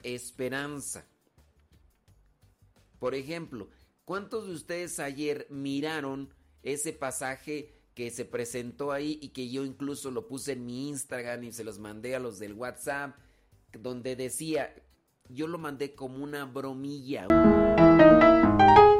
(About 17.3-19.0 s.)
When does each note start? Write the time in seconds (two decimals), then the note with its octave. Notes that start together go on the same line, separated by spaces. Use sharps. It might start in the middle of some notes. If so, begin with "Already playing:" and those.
Already playing: D#2 E3 E4 E5
17.44 G#3
17.77 E3 E4 E5
17.99 D#4 D#5
18.10 A#3
18.21 E4 E5
18.43 G#2
18.59 G4 G5
18.68 A#5
18.76 G#4 G#5